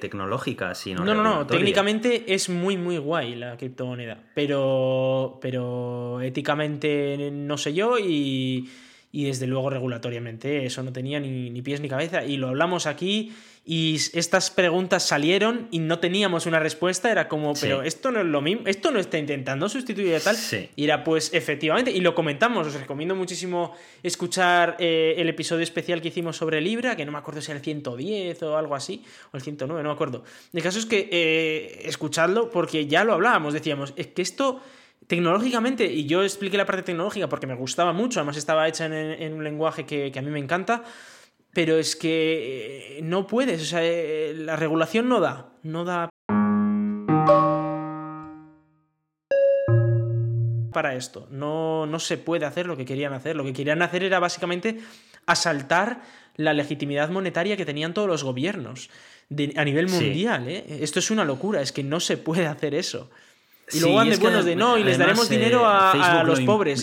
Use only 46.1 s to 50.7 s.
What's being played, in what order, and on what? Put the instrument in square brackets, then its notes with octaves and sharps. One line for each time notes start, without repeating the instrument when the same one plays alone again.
[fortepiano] G#2
D#3
[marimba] D5 C#6
[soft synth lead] C#5
A#2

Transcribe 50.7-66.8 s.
para esto, no, no se puede hacer lo que querían hacer, lo que querían hacer era básicamente asaltar la legitimidad monetaria que tenían todos los gobiernos a nivel mundial. ¿eh? Esto es una locura, es que no se puede hacer eso. Y luego van de buenos de no, y les daremos dinero a, los pobres.